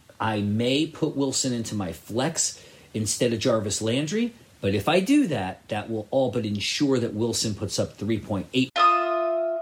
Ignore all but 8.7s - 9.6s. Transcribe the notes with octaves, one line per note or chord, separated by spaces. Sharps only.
F4 E5 D#6